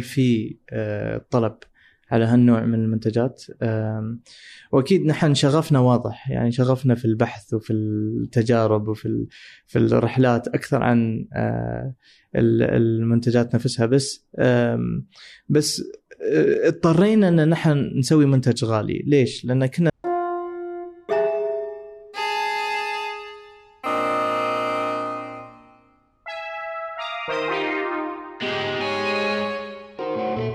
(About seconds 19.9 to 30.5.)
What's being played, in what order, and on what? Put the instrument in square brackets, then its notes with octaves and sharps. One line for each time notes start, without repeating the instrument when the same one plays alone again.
[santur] F4 F#5
[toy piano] G4 G#4 E5 G#5 A#5
[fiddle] G#4 A5
[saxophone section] A#2 C4 D4 D#5
[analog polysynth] E5 G#5
F5 A#5 D6 D#6
D#3 A#4 C5 E5 D#6
D#4 F4 G4
[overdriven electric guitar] G#2 G#3 [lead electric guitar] B3 F4 [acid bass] G4
[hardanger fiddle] C#5 [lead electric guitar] G#5
[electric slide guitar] D#4 A#4 [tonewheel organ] F#4 C5
[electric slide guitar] A2 C#5 F#5
[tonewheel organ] A#2 [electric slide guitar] A4 D#5 E5